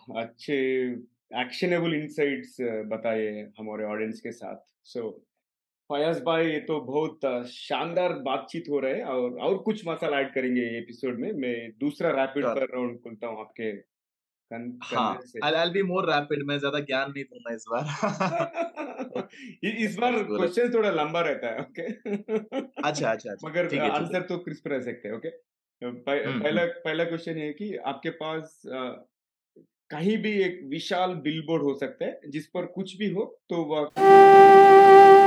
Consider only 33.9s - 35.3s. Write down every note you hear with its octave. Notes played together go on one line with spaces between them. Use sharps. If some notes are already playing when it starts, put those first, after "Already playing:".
G4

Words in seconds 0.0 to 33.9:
अच्छे एक्शनेबल इनसाइट्स बताए हमारे ऑडियंस के साथ। सो so, फयाज भाई ये तो बहुत शानदार बातचीत हो रहे हैं और और कुछ मसाला ऐड करेंगे एपिसोड में। मैं दूसरा रैपिड फायर राउंड खुलता हूँ आपके हाँ I'll be more rapid मैं ज़्यादा ज्ञान नहीं दूँगा इस बार। इस बार क्वेश्चन थोड़ा लंबा रहता है ओके अच्छा अच्छा, अच्छा। मगर आंसर तो क्रिस्प रह सकते हैं ओके हम्म, पहला हम्म। पहला क्वेश्चन है कि आपके पास कहीं भी एक विशाल बिलबोर्ड हो सकता है जिस पर कुछ भी हो तो वह